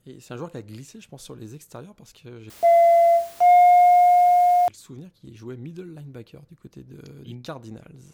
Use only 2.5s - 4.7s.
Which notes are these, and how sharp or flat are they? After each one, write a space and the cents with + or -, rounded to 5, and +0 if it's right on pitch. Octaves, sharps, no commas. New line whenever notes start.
F5 -45
F5 +35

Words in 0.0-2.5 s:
Et c'est un joueur qui a glissé, je pense, sur les extérieurs parce que j'ai